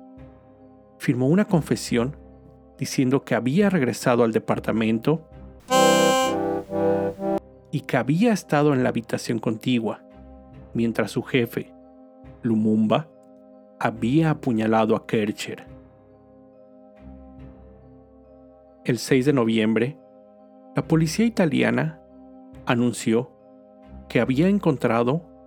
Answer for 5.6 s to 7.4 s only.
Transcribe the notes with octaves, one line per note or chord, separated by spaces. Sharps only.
G2 E3 G3 C4
G2 E3 G3
G2 E3 G3
E3 G3